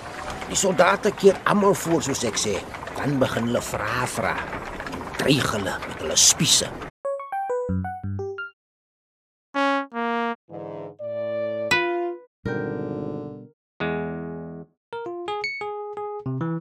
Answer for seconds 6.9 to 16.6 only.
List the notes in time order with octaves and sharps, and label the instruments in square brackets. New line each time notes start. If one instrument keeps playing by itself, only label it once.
[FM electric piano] C#5
C#6
G5
B4
F#2
F#5
G2
G4
F6
[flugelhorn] C#4
A#3
[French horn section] G#2 D3 E3
A2 D5
[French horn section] F4 [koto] B4
[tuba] G#1 [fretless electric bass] B2 G3 D4 [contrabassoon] D3 [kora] A#4 G5
[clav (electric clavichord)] E2 G#3
[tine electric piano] A#4
F4
G#4
C#7
G#4
G#4
C3
E3